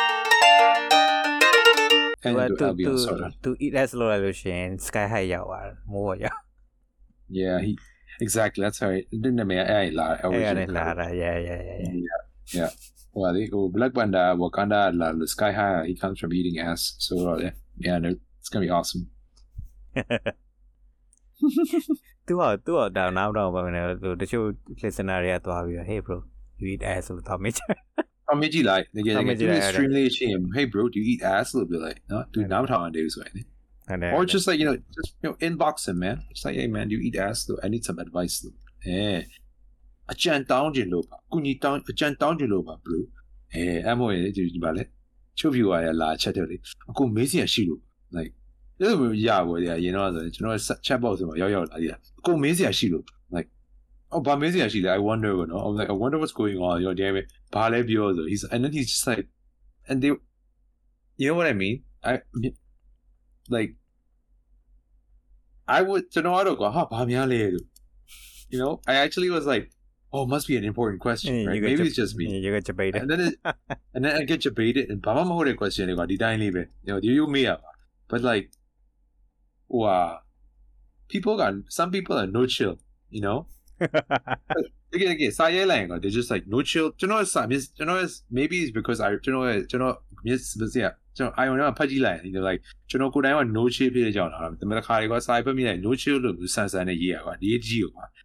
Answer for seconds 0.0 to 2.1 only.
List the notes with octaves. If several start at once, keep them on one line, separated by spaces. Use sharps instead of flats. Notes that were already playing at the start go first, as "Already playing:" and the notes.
Already playing: A#3 G5 A#5
A4
A4
A#5
D4 F5 A5
A#3
D4
D4 D#5 G5
D4
D4
F4 C5 D#5
A#4 D5
A4
A#4
D4 A4
D4 A#4